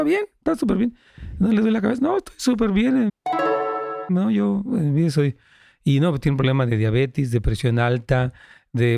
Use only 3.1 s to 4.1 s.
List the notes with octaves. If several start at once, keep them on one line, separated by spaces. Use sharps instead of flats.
F#5
E4
C#5
A4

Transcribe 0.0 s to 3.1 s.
bien? Está súper bien. No le doy la cabeza, no, estoy súper bien, eh,